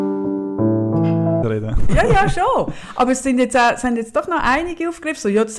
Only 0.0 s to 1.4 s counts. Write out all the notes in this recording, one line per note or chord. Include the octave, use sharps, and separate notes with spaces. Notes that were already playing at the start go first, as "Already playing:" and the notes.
Already playing: G3 D4
D4
A2
E3
E4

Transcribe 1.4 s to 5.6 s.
reden. Ja, ja, schon. Aber es sind jetzt, auch, sind jetzt doch noch einige aufgegriffen, so, ja, das